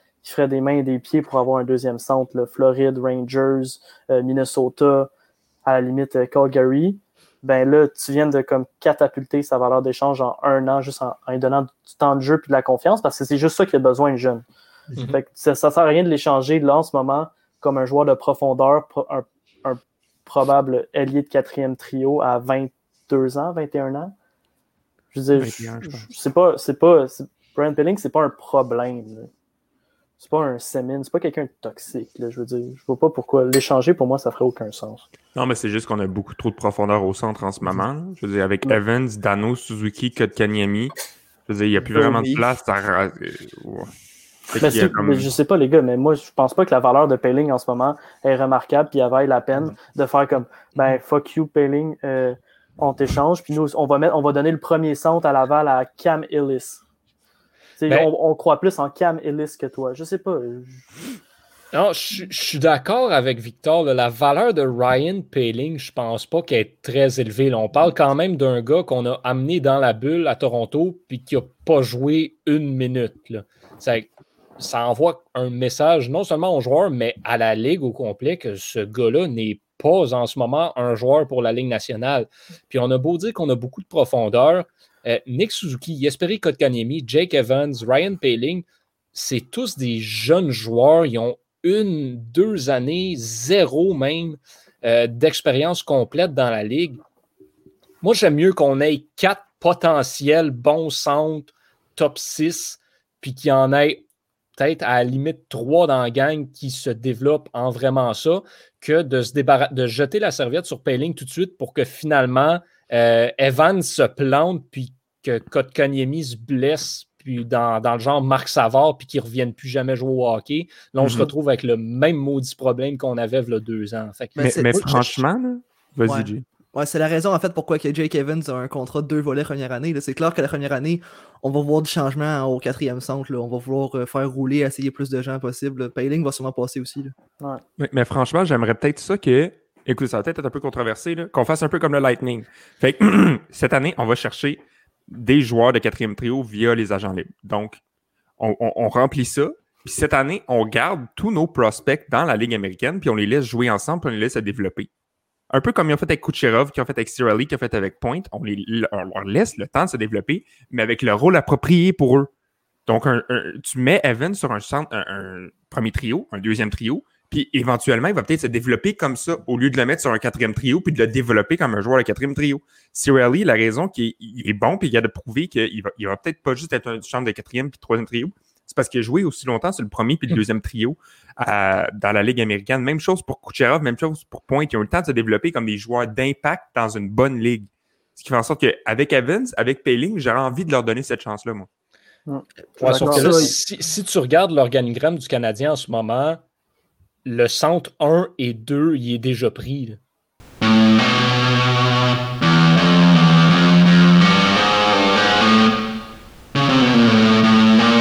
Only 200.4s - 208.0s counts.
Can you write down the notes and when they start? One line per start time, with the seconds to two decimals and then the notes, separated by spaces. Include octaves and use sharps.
200.62 A2
200.99 B2
202.42 E2
202.77 F2
203.13 E2
203.49 F2
203.85 F2
204.21 G2
204.56 G#2
204.93 G2
205.16 G#2
205.41 A2
206.55 C#3
206.69 C3
206.81 B2
206.94 A#2
207.07 A2
207.44 A2
207.79 A#2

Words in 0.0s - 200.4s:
qui ferait des mains et des pieds pour avoir un deuxième centre, là, Floride, Rangers, euh, Minnesota, à la limite Calgary. ben là, tu viens de comme catapulter sa valeur d'échange en un an, juste en, lui donnant du temps de jeu puis de la confiance, parce que c'est juste ça qu'il a besoin de jeune. Mhm. ça, ne sert à rien de l'échanger là en ce moment comme un joueur de profondeur, un, probable ailier de quatrième trio à 22 ans, 21 ans. Je veux dire, c'est pas, c'est pas, Brian Pilling, c'est pas un problème. C'est pas un Semin, c'est pas quelqu'un de toxique. je veux dire, je vois pas pourquoi l'échanger pour moi ça ferait aucun sens. Non, mais c'est juste qu'on a beaucoup trop de profondeur au centre en ce moment. Je veux dire, avec Evans, Dano, Suzuki, Kotkaniemi, je veux dire, il n'y a plus vraiment de place. À... Je sais pas, les gars, mais moi, je pense pas que la valeur de Payling en ce moment est remarquable, puis il avait la peine mm. de faire comme, ben, fuck you, Payling, euh, on t'échange, puis nous, on va, mettre, on va donner le premier centre à Laval à Cam Ellis. Ben- on, croit plus en Cam Ellis que toi. Je sais pas. Non, je, suis d'accord avec Victor. la valeur de Ryan Paling, je pense pas qu'elle est très élevée. on parle quand même d'un gars qu'on a amené dans la bulle à Toronto puis qui n'a pas joué une minute. Ça, ça, envoie un message non seulement aux joueurs, mais à la Ligue au complet que ce gars-là n'est pas en ce moment un joueur pour la Ligue nationale. Puis on a beau dire qu'on a beaucoup de profondeur. Euh, Nick Suzuki, Jesperi Kotkaniemi, Jake Evans, Ryan Paling, c'est tous des jeunes joueurs. Ils ont une, deux années, zéro même euh, d'expérience complète dans la ligue. Moi, j'aime mieux qu'on ait quatre potentiels bons centres, top 6, puis qu'il y en ait peut-être à la limite trois dans la gang qui se développent en vraiment ça, que de, se de jeter la serviette sur Payling tout de suite pour que finalement euh, Evans se plante, puis que Kotkaniemi se blesse, puis dans, le genre Marc Savard, puis qu'il ne revienne plus jamais jouer au hockey. Là, on se mhm. retrouve avec le même maudit problème qu'on avait il y a deux ans. mais, franchement, vas-y, ouais. c'est la raison en fait pourquoi que Jake Evans a un contrat de deux volets première année. C'est clair que la première année, on va voir du changement au quatrième centre. On va vouloir euh, faire rouler, essayer plus de gens possible. Payling va sûrement passer aussi. mais, franchement, j'aimerais peut-être ça que écoute, ça va peut-être être un peu controversé, qu'on fasse un peu comme le Lightning. Fait cette année, on va chercher des joueurs de quatrième trio via les agents libres. Donc, on, remplit ça. Puis cette année, on garde tous nos prospects dans la Ligue américaine, puis on les laisse jouer ensemble, puis on les laisse se développer. Un peu comme ils ont fait avec Kucherov, qu'ils ont fait avec Cirelli, qu'ils ont fait avec Point, on, leur laisse le temps de se développer, mais avec le rôle approprié pour eux. Donc, tu mets Evan sur un, centre, un, premier trio, un deuxième trio, puis éventuellement, il va peut-être se développer comme ça au lieu de le mettre sur un quatrième trio puis de le développer comme un joueur de quatrième trio. Cirelli, la raison qu'il est bon puis il a de prouver qu'il va, il va peut-être pas juste être un chambre de quatrième puis troisième trio, c'est parce qu'il a joué aussi longtemps sur le premier puis le deuxième trio dans la Ligue américaine. Même chose pour Kucherov, même chose pour Point. Ils ont eu le temps de se développer comme des joueurs d'impact dans une bonne ligue. Ce qui fait en sorte qu'avec Evans, avec Payling, j'aurais envie de leur donner cette chance-là, moi. si, tu regardes l'organigramme du Canadien en ce moment, le centre 1 et 2, il est déjà pris.